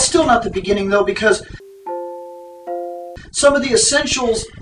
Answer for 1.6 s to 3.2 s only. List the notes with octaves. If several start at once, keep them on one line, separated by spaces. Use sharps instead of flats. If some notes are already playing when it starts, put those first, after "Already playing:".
Already playing: G4
F4 C5 A5
F4 C5 F5